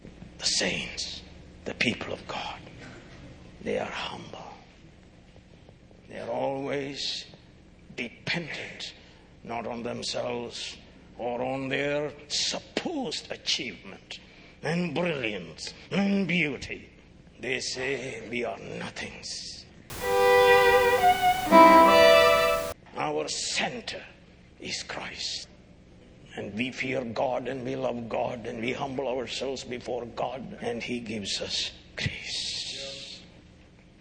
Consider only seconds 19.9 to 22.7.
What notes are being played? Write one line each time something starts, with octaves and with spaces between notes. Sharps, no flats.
G4 B4
F#5
G3 C4 D#4 E4
B4 D5 E5 E6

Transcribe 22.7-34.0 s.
Our center is Christ. And we fear God and we love God and we humble ourselves before God and He gives us grace.